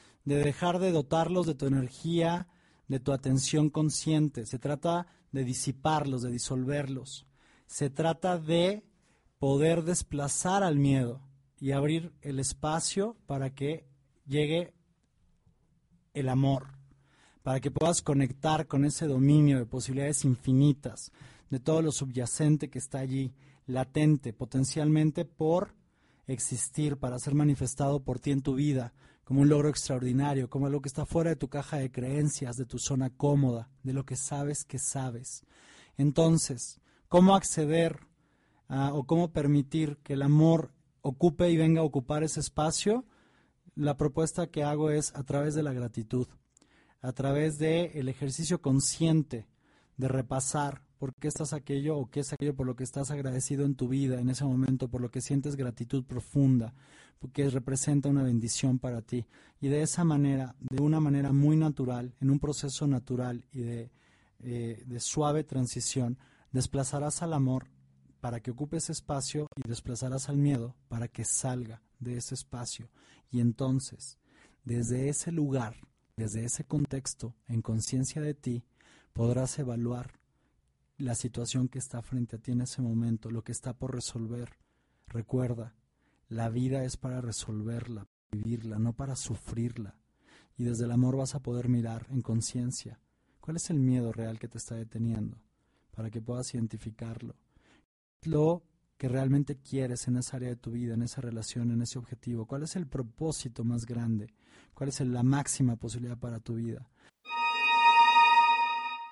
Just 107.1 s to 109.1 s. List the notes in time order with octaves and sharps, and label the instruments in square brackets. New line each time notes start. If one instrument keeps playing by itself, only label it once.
[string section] A#5 D#6